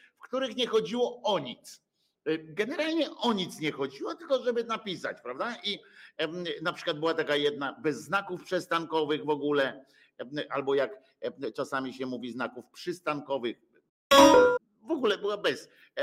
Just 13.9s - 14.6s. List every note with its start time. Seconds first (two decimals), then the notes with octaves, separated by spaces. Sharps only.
14.11 C#4
14.18 D#4 B5
14.34 B4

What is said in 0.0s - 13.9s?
w których nie chodziło o nic Generalnie o nic nie chodziło, tylko żeby napisać, prawda? I na przykład była taka jedna bez znaków przestankowych w ogóle, albo jak czasami się mówi znaków przystankowych,